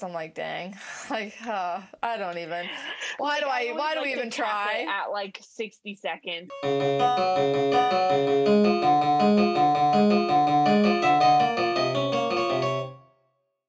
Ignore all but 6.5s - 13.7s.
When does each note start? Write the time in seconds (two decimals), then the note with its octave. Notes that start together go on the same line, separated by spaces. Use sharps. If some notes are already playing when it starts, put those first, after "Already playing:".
Already playing: C#5
6.63 C#3
6.80 C#3
7.00 B3
7.17 F#3
7.36 C#3
7.54 C#3
7.72 B3 D5
7.91 F#3
8.10 C#3
8.27 C#3
8.46 G#3
8.64 F3
8.82 D3
9.02 D3
9.20 G#3
9.37 F3
9.55 D3
9.75 D3
9.93 G#3
10.10 F3
10.29 D3
10.47 D3
10.66 G#3 D5
10.84 F3 D5
11.02 D3 E5
11.21 D3 D#5
11.40 A#3 D5
11.57 F3 D5
11.76 C3 D#5
11.95 C#4
12.12 A#3 C#5
12.31 F3
12.37 C#5
12.50 C3
12.62 C#5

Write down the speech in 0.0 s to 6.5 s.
I'm like, dang, like uh, I don't even. Why do I? always Why do we even try? at like 60 seconds.